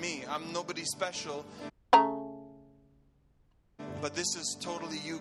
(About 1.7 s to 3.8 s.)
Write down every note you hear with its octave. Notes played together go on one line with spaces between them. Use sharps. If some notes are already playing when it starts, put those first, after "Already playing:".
C#3 A3 A#5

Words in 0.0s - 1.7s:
me. I'm nobody special,